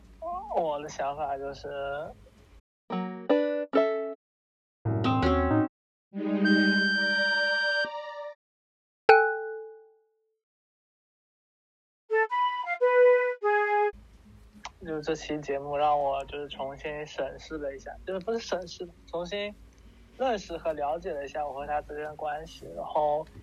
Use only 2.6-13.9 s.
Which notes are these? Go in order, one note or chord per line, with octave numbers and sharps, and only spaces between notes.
F#3 A#3
D4 B4
C#4 A4 E5
C2 F#2 A2
E1 C4 D#6 E7
D#2 C4 C#4 F#4
A2 D#4
G3 G#3 D#4
G6
D5 A#5
A4 G5 G#5 F#6
A4
B5
F5
B4
G#4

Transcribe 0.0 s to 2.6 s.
我的想法就是，